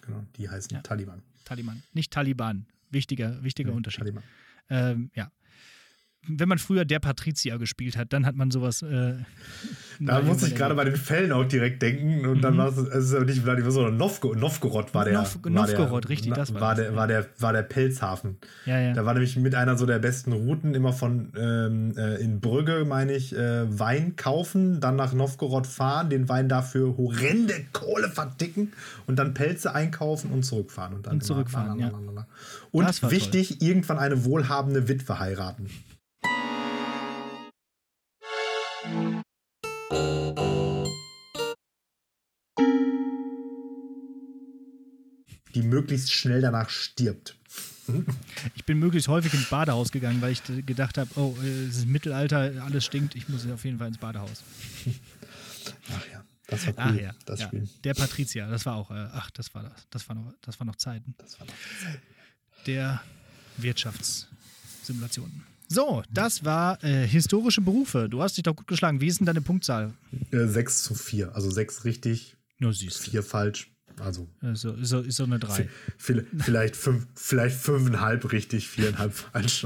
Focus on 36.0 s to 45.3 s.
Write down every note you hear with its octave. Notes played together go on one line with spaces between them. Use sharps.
C#3 A#3 B3 D4 G#4 A#5 B5
A4 C#5 F5 F#5
E3 A3
A4
D#2 D3 C#4
E2 G2 D3
C6
D4 A#4
C4 C#4 A#4 G#5 A#5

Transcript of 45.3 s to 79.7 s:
die möglichst schnell danach stirbt. Ich bin möglichst häufig ins Badehaus gegangen, weil ich gedacht habe, oh, äh, es ist Mittelalter, alles stinkt, ich muss auf jeden Fall ins Badehaus. Ach ja, das war cool, Ach ja, das ja. Spiel. der Patrizier, das war auch, äh, ach, das war das, das war noch, das war noch Zeiten Das war noch der Wirtschaftssimulationen. So, das war äh, historische Berufe. Du hast dich doch gut geschlagen. Wie ist denn deine Punktzahl? äh, 6 zu 4. Also 6 richtig, Nur süß. 4 falsch. Also Also, ist, so, ist so eine 3. vi- vielleicht 5, vielleicht 5,5 richtig, 4,5 falsch.